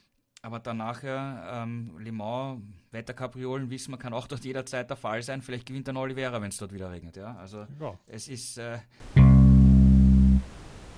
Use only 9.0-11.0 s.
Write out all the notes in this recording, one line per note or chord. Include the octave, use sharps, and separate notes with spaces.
C2 C3